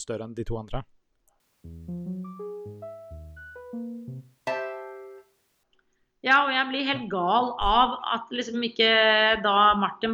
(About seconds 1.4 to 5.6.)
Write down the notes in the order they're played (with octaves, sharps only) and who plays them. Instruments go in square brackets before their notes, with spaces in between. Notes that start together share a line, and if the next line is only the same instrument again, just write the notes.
[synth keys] E2
F3
F#3
D6
G#4
G#2
E5
D#2
F#6
B4
A#3
C3
[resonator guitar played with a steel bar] G4 C5 E5 A5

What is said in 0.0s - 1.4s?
større enn de to andre.